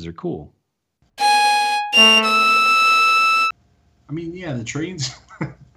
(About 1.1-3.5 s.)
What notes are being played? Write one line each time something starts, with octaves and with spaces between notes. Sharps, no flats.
G#5
A3 F7
E6